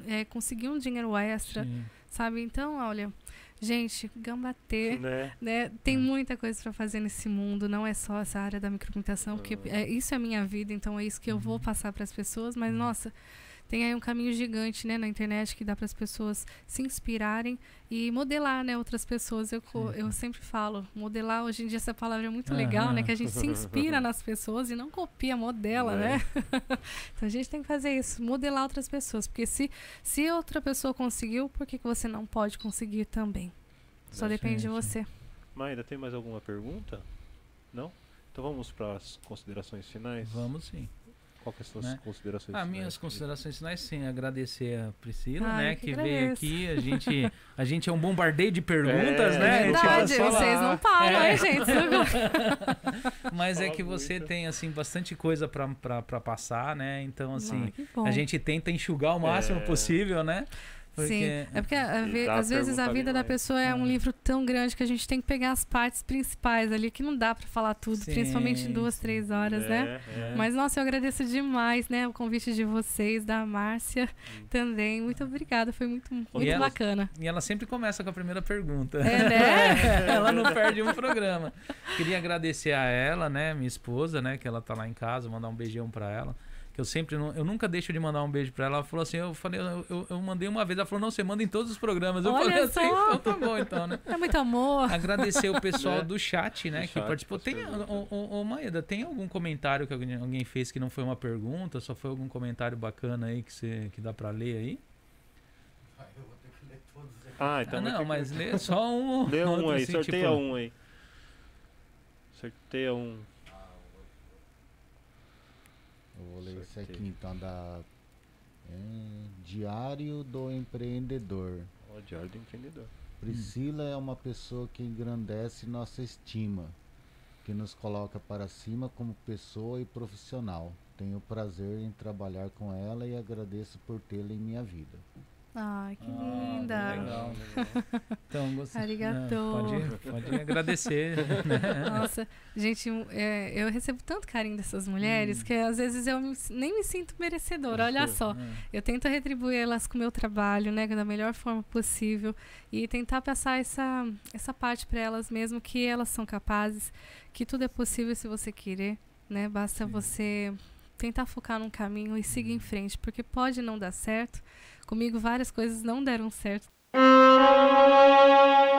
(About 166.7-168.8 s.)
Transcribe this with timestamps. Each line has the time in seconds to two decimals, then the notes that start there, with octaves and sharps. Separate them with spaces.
166.96 C4
167.41 C#4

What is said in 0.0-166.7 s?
é, conseguir um dinheiro extra, Sim. sabe? Então, olha, gente, gambatê Né? né? Tem muita coisa para fazer nesse mundo, não é só essa área da micropigmentação, porque Ah. é, isso é minha vida, então é isso que eu vou passar para as pessoas, mas nossa, tem aí um caminho gigante, né, na internet que dá para as pessoas se inspirarem e modelar, né, outras pessoas. Eu, eu sempre falo, modelar hoje em dia essa palavra é muito legal, Aham. né, que a gente se inspira nas pessoas e não copia, modela, É. né? então a gente tem que fazer isso, modelar outras pessoas, porque se se outra pessoa conseguiu, por que que você não pode conseguir também? Só depende de você. Maíra, tem mais alguma pergunta? Não? Então vamos para as considerações finais? Vamos sim. Qual que são as Né? considerações Ah, finais? minhas considerações finais, sim, agradecer a Priscila, Ai, né, que que, veio aqui, a gente, a gente é um bombardeio de perguntas, É, né? Verdade, vocês não param, É. hein, gente? Mas é que você muito. tem, assim, bastante coisa pra passar, né? Então, assim, bom. a gente tenta enxugar o máximo É. possível, né? Sim, é porque ve- às vezes a vida da demais. pessoa é um É. livro tão grande que a gente tem que pegar as partes principais ali, que não dá pra falar tudo, Sim, principalmente em duas, sim. três horas, né? É, é. Mas, nossa, eu agradeço demais, né, o convite de vocês, da Márcia Hum. também. Muito obrigada, foi muito, muito ela- bacana. E ela sempre começa com a primeira pergunta. É, né? ela não perde um programa. Queria agradecer a ela, né, minha esposa, né, que ela tá lá em casa, mandar um beijão pra ela. Que eu sempre não, eu nunca deixo de mandar um beijo pra ela. Ela falou assim, eu falei, eu, eu, eu mandei uma vez, ela falou, não, você manda em todos os programas. Eu Olha falei assim, então tá bom, então, né? É muito amor. Agradecer o pessoal Né? do chat, né, Do que chat, participou. Tem, ô, ô, ô, Maeda, tem algum comentário que alguém, alguém fez que não foi uma pergunta, só foi algum comentário bacana aí que, você, que dá pra ler aí? Ah, então ah, vai não, ter mas que... lê só um. Lê um aí, assim, sorteia tipo- um aí. Sorteia um. Eu vou ler esse Sorteio. aqui então da é, Diário do Empreendedor. Ó, Diário do Empreendedor. Priscila é uma pessoa que engrandece nossa estima, que nos coloca para cima como pessoa e profissional. Tenho prazer em trabalhar com ela e agradeço por tê-la em minha vida. Ai, que Ah, linda. legal. Então, você, Arigato. Pode, pode agradecer. né? Nossa, gente, é, eu recebo tanto carinho dessas mulheres Hum. que às vezes eu me- nem me sinto merecedora. Olha só, eu tento retribuir elas com o meu trabalho, né, da melhor forma possível e tentar passar essa, essa parte para elas mesmo que elas são capazes, que tudo é possível se você querer, né? Basta Sim. você tentar focar num caminho e seguir em frente, porque pode não dar certo. Comigo várias coisas não deram certo